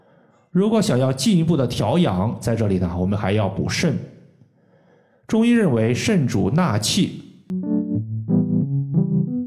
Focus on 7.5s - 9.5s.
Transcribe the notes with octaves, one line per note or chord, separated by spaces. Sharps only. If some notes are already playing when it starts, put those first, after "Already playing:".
Already playing: F#3
A3 D4
A2
E3 G3 B3
C#3
E3 G3
B3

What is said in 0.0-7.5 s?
如果想要进一步的调养，在这里呢，我们还要补肾。中医认为肾主纳气，